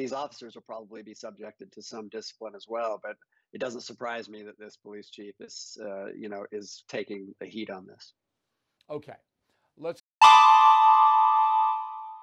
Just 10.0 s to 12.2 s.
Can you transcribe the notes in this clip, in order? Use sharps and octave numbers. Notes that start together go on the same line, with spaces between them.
A5 B5 C6 D6 D#6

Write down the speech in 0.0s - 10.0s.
these officers will probably be subjected to some discipline as well. But it doesn't surprise me that this police chief is, uh, you know, is taking the heat on this. Okay, let's